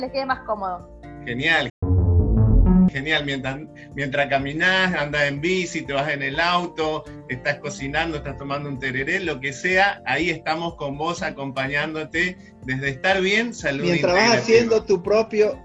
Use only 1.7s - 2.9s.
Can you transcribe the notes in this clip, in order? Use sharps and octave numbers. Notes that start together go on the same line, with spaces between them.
F#2
F2
A1
A2
F1
F#3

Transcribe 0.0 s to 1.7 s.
les quede más cómodo. Genial,